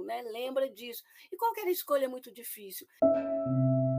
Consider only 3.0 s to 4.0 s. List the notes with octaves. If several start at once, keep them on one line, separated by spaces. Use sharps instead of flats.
C#4 E5
C3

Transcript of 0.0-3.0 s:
né, lembra disso. E qualquer escolha é muito difícil.